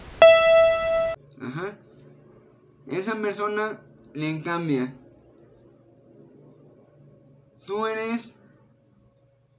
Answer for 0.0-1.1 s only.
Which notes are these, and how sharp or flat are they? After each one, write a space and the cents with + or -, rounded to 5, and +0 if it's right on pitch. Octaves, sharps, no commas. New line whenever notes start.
E5 -5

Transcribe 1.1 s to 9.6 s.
Ajá. Esa persona le cambia. Tú eres